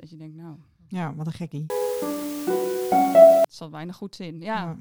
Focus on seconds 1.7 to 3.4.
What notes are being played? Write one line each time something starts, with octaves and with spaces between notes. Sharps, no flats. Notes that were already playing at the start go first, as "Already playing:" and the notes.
Already playing: G#4 B4
D4
F#4 B4
C#4 F#5
E5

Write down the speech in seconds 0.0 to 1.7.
Dat je denkt, nou, Ja, wat een gekkie.